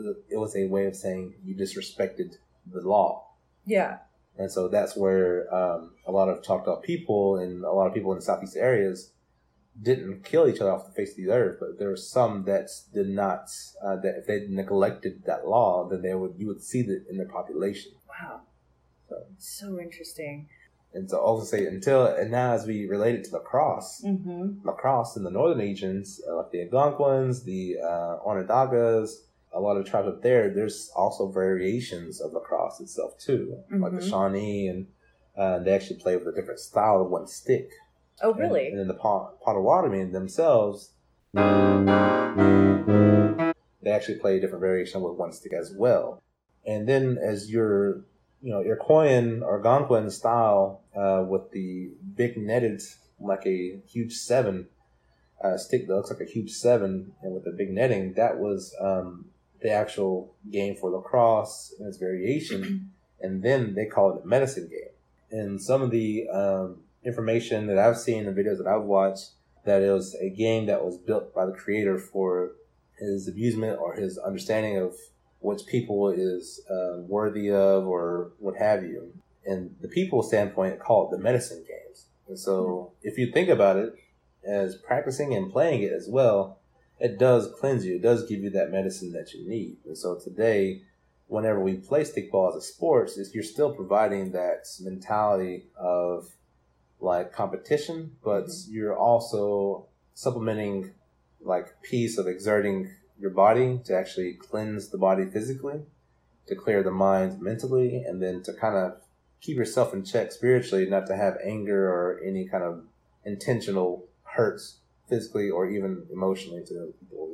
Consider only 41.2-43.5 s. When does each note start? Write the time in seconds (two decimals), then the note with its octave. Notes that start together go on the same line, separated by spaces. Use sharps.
41.35 G2 A#2 G3 C4 D#4 G#4
41.86 A#2 G3 C4 D#4 G#4
42.36 G2 D#3 G3 B3 E4
42.87 G#2 D#3 G3 B3 E4
43.38 E3